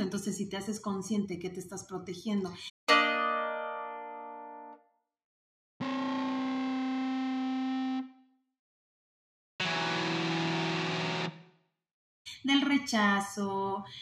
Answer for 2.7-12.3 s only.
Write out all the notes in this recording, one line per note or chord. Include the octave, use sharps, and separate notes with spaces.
A#3 D4 D#5
C4 C#5
E3 F#3